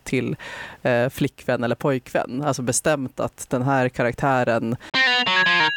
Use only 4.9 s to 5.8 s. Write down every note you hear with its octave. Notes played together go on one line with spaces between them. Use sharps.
C4
B3 F7
F#3
G#6
F3
D#3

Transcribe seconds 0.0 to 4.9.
till flickvän eller pojkvän. Alltså bestämt att den här karaktären